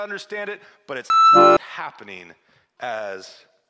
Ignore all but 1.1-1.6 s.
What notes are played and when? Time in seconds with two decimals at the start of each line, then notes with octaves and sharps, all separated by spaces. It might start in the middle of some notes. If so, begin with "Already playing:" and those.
Already playing: E6
1.33 D3 G3 D4 F4 A4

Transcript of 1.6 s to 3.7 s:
happening as